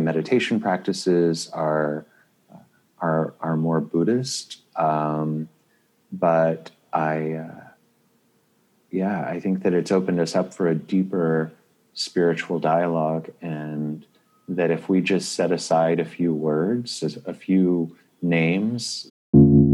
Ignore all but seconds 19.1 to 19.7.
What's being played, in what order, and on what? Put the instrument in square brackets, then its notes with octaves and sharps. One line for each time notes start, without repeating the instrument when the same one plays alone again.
[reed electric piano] F2 D3 A3 C#4 F4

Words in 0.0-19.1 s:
meditation practices are are are more Buddhist, um, but I, uh, yeah, I think that it's opened us up for a deeper spiritual dialogue and that if we just set aside a few words, a few names,